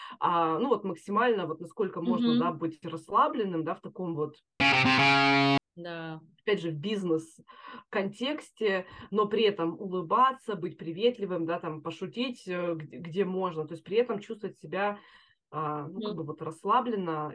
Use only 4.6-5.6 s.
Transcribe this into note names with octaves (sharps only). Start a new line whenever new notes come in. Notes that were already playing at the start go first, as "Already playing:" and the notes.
C#3
C3
C3
C#3